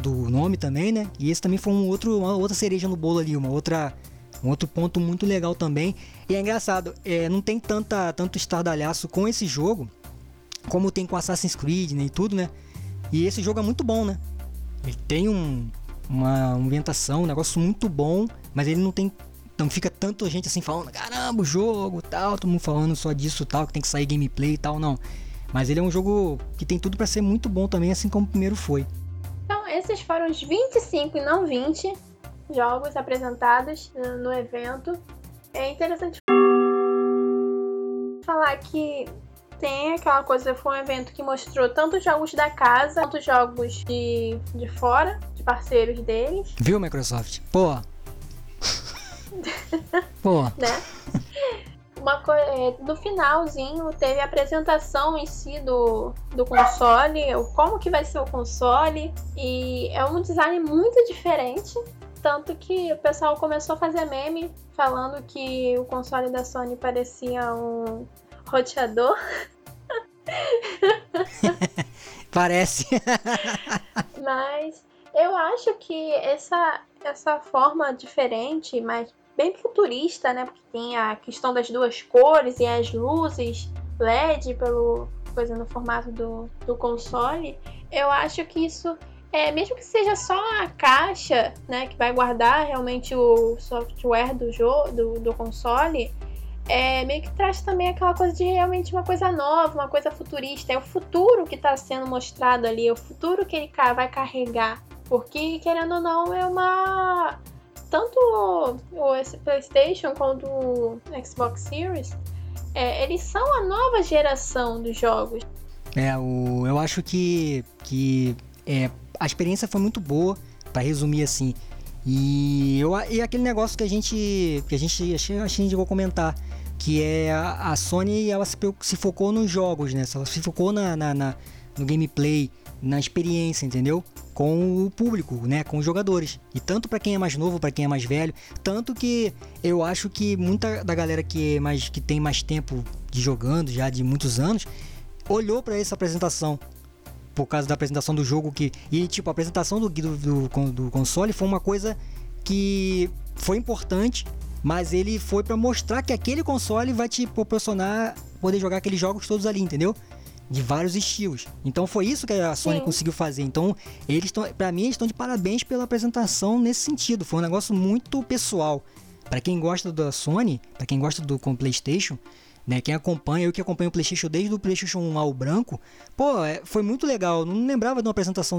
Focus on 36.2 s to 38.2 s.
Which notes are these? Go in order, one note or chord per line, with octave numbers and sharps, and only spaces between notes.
B3 G4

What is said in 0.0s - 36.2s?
do nome também, né? E esse também foi um outro, uma outra cereja no bolo ali, uma outra. Um outro ponto muito legal também. E é engraçado, é, não tem tanta, tanto estardalhaço com esse jogo como tem com Assassin's Creed né, e tudo, né? E esse jogo é muito bom, né? Ele tem um, uma ambientação, um negócio muito bom, mas ele não tem não fica tanta gente assim falando, caramba, o jogo tal, todo mundo falando só disso tal, que tem que sair gameplay e tal, não. Mas ele é um jogo que tem tudo para ser muito bom também, assim como o primeiro foi. Esses foram os 25 e não 20 jogos apresentados no evento. É interessante